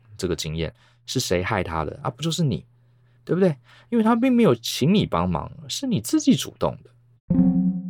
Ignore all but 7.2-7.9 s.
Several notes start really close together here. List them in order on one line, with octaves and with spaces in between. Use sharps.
F3 C4 F#3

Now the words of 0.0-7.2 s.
这个经验是谁害他的啊？不就是你，对不对？因为他并没有请你帮忙，是你自己主动的，